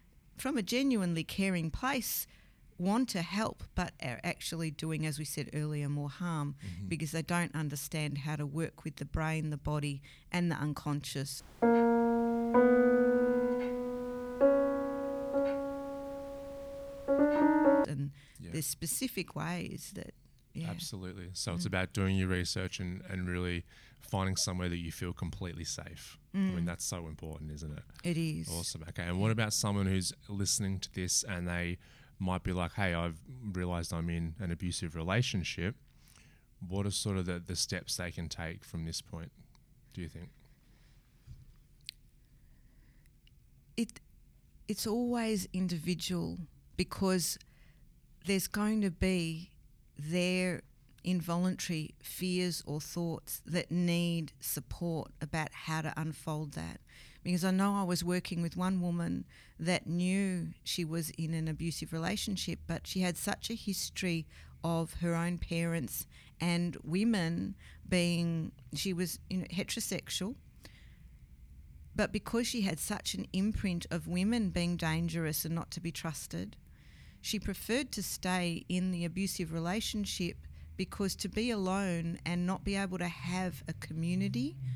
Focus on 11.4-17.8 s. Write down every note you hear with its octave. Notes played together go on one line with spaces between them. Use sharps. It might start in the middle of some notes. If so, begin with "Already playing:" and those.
A#3
B3
C#4
C#4
C#4
D4
D#4
D4
C#4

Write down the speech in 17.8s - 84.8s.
and Yeah. there's specific ways that yeah Absolutely. So it's mm. about doing your research and, and really finding somewhere that you feel completely safe. I mean, mm. that's so important, isn't it? it is Awesome. Okay. And what about someone who's listening to this and they might be like, hey, I've realized I'm in an abusive relationship. What are sort of the, the steps they can take from this point, do you think? it it's always individual because there's going to be their involuntary fears or thoughts that need support about how to unfold that. Because I know I was working with one woman that knew she was in an abusive relationship, but she had such a history of her own parents and women being, she was you know, heterosexual but because she had such an imprint of women being dangerous and not to be trusted, she preferred to stay in the abusive relationship because to be alone and not be able to have a community